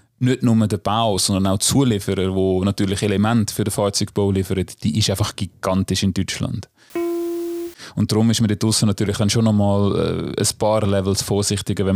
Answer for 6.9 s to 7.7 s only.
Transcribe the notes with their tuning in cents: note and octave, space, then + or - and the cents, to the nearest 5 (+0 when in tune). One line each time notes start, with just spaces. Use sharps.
F4 -35